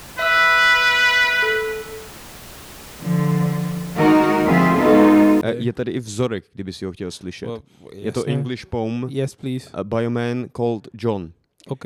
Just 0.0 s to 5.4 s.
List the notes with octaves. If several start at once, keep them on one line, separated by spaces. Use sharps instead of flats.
B4 E5 E6
A4
D3 F3
D#3 G#3 A#3 D#4 F#4 A#4
D2 F3 C4 F4 G#4 E5
G#3 B3 D#4 F4 F#4 A4